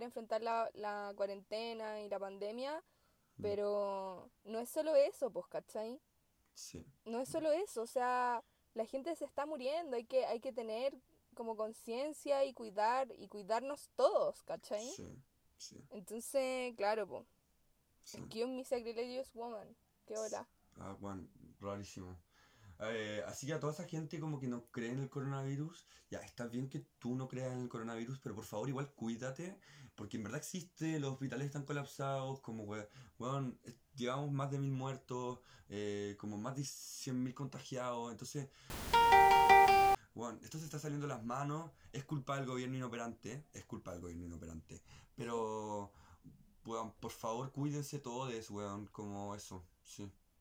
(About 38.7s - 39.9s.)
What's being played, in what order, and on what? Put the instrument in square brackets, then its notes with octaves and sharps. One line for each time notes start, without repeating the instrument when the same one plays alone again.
[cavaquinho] A#4
G4
A#4
G4
G4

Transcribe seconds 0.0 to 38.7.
enfrentar la, la cuarentena y la pandemia, Mm. pero no es solo eso, pues, ¿cachai? Sí. No es solo eso, o sea, la gente se está muriendo, hay que, hay que tener como conciencia y cuidar, y cuidarnos todos, ¿cachai? Sí. Sí. Entonces, claro, pues, sí. excuse me sacrilegious woman, qué hola. Ah, bueno, rarísimo. Eh, así que a toda esa gente como que no cree en el coronavirus, ya está bien que tú no creas en el coronavirus, pero por favor igual cuídate, porque en verdad existe, los hospitales están colapsados, como we- weón, llevamos más de mil muertos, eh, como más de 100.000 contagiados, entonces,